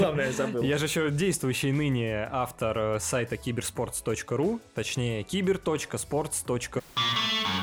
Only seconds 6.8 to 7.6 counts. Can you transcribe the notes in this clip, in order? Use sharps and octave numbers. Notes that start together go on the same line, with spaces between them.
A#2
A3
F#2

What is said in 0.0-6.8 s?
главное я забыл. Я же еще действующий ныне автор э, сайта киберспортс.ру, точнее кибер.спортс.ру.